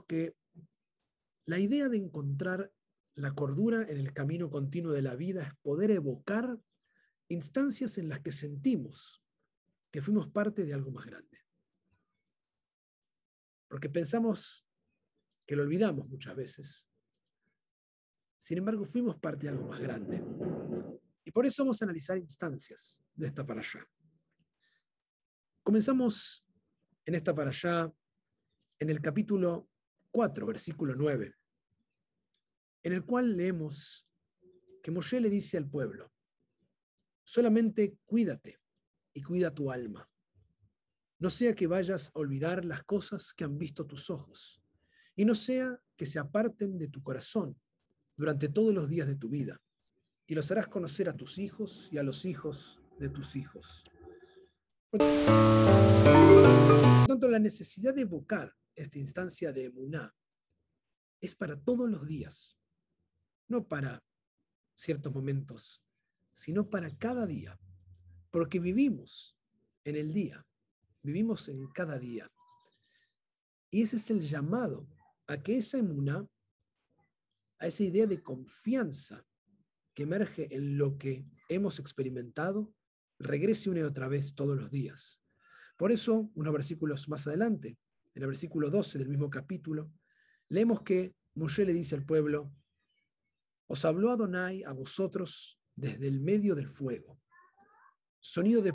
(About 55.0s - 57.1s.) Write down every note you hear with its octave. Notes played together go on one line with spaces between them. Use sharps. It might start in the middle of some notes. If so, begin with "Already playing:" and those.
Already playing: D4 A4
A2
G2
D3
E4
F#4
G4
A4
B2 B4
A4
B2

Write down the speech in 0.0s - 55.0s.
que la idea de encontrar la cordura en el camino continuo de la vida es poder evocar instancias en las que sentimos que fuimos parte de algo más grande. Porque pensamos que lo olvidamos muchas veces. Sin embargo, fuimos parte de algo más grande. Y por eso vamos a analizar instancias de esta para allá. Comenzamos en esta para allá, en el capítulo 4, versículo 9, en el cual leemos que Moshe le dice al pueblo, solamente cuídate y cuida tu alma. No sea que vayas a olvidar las cosas que han visto tus ojos, y no sea que se aparten de tu corazón durante todos los días de tu vida, y los harás conocer a tus hijos y a los hijos de tus hijos. Por